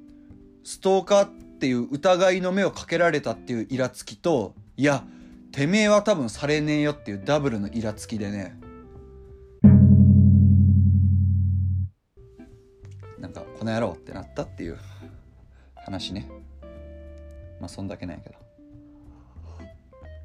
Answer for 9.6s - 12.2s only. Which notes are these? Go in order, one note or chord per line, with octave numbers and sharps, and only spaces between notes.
F#2 C3 G3 G#3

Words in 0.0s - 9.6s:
ストーカーっていう疑いの目をかけられたっていうイラつきといやてめえは多分されねえよっていうダブルのイラつきでね